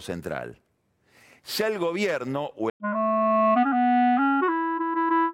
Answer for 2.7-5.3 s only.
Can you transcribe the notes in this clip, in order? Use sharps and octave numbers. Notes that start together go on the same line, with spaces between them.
G#3
A3
B3
C#4
B3
C#4
F#4
E4
E4
E4
E4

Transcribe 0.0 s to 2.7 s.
Central. Ya el gobierno o